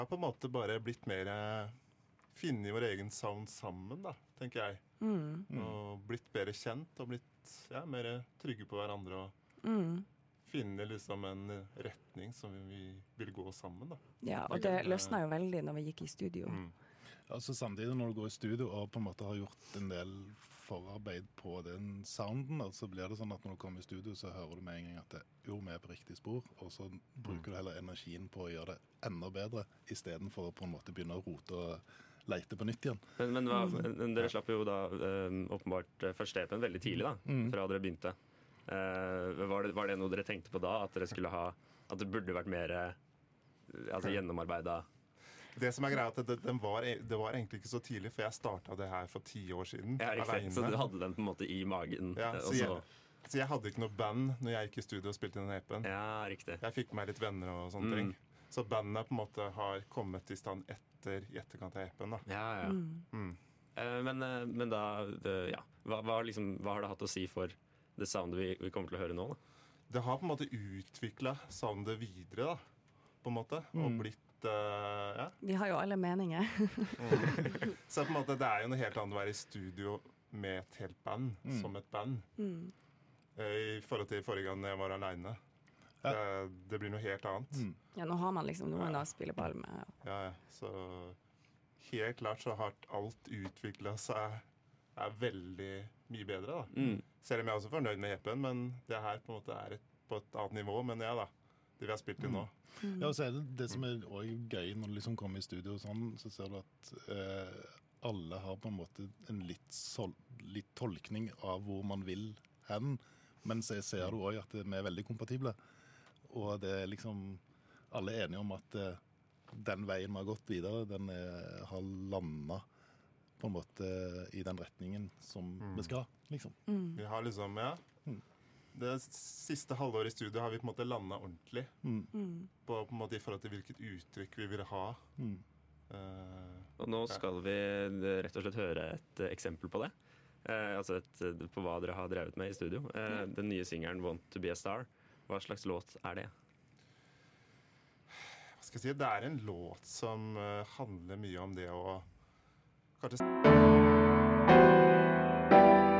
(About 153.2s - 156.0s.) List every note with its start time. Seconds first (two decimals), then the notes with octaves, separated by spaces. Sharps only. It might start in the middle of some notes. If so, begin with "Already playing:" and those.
Already playing: F#3 C4 E4
153.44 E2 D3 A3
154.48 E3 G3 B3 F#4 C5
155.51 G3 B3 E4 G4 D5